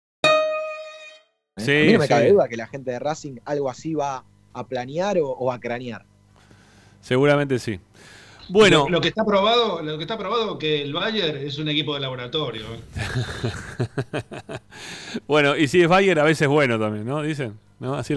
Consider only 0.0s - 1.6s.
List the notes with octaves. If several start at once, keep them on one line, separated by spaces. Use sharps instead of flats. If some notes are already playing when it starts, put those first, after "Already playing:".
D#5